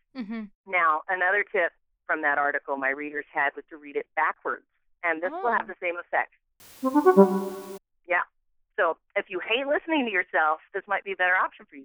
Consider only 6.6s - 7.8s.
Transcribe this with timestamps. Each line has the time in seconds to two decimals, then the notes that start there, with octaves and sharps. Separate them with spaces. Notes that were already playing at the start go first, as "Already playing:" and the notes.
6.82 C4
6.93 D4
7.04 F#4
7.16 G3